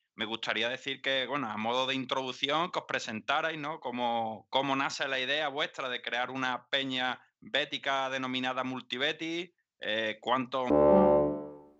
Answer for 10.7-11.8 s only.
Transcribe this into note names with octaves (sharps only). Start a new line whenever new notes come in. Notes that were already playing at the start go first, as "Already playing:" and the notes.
Already playing: D2 D3
G3